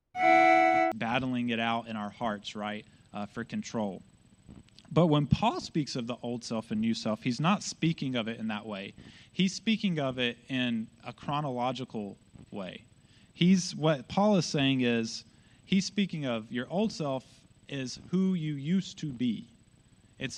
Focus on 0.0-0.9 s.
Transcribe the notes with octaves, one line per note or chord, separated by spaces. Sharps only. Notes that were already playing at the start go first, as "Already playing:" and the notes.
E4 F#5